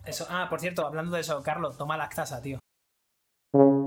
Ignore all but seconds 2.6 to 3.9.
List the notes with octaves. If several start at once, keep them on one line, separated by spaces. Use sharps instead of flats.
C#3